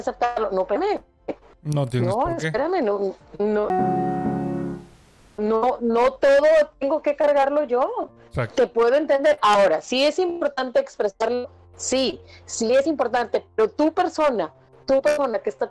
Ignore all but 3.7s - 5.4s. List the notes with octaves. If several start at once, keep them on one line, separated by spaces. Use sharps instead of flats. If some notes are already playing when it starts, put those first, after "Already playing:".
Already playing: F#3 F#4
C#2 C#3 F3
C#2 C#3 F3